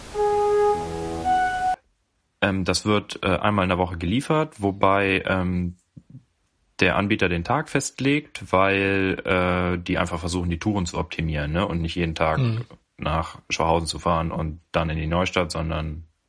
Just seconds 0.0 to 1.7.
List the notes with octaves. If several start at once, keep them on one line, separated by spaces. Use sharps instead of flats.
G#4
E2
F#5